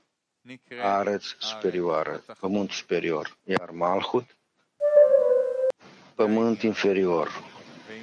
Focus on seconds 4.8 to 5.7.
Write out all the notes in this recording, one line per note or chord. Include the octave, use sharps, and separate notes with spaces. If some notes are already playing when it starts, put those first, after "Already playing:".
D5
C5
C#5
B4
C5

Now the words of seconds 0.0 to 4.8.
Arăț superioară, pământ superior, iar Malhut,